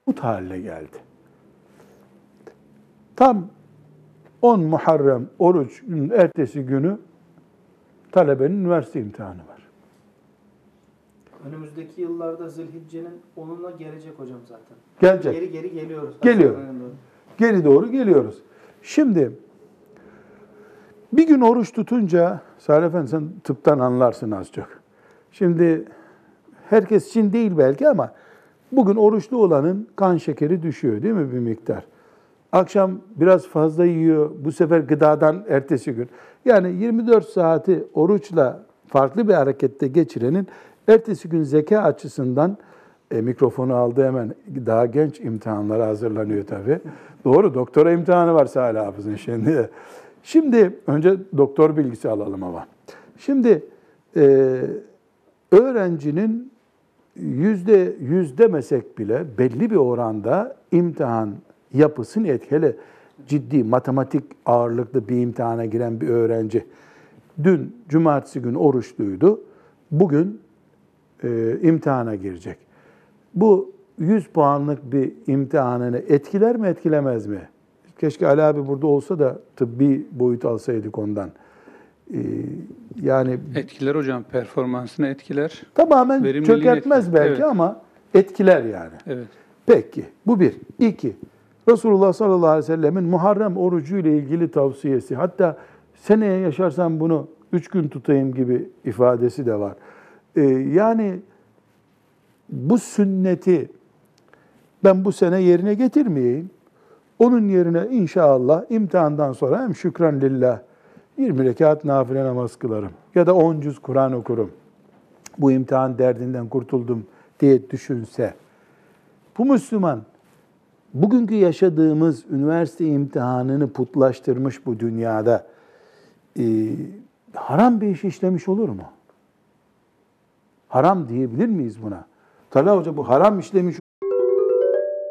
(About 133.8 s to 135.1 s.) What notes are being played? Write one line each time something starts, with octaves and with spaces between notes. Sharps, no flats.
G4
B4
F#4
G4
A4
B4
C#5
D5